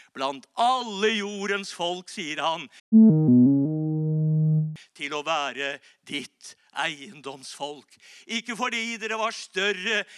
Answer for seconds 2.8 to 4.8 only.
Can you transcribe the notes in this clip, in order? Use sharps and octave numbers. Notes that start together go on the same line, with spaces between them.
A3
D#3
B2
C#3
D#3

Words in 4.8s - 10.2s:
til å være ditt eiendomsfolk. Ikke fordi dere var større